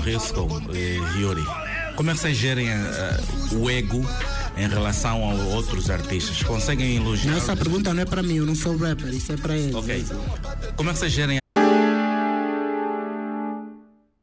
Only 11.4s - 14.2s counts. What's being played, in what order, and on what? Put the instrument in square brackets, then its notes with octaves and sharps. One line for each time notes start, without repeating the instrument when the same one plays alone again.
[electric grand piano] A3 D4 G4 G#4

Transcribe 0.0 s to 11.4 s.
Risco, eh, Yuri, como é que vocês gerem eh, o ego em relação a outros artistas? Conseguem elogiar? Não, essa pergunta não é para mim, eu não sou rapper, isso é para ele. Ok. Como é que vocês gerem